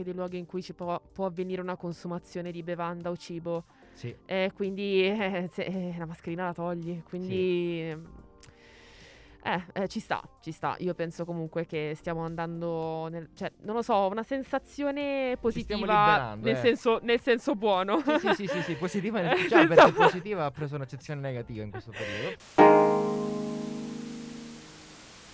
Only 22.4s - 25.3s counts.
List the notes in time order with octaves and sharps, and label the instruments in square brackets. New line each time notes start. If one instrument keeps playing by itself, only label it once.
[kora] D#3 G#3 A#3 C4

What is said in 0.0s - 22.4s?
dei luoghi in cui ci può, può avvenire una consumazione di bevanda o cibo. Sì, E quindi eh, se- eh, la mascherina la togli. Quindi. Eh, eh, ci sta, ci sta. Io penso comunque che stiamo andando. Nel, cioè, non lo so, una sensazione positiva. nel, eh. senso, nel senso buono. sì, sì, sì, sì, sì, positiva nel... Già senza- perché positiva ha preso un'accezione negativa in questo periodo.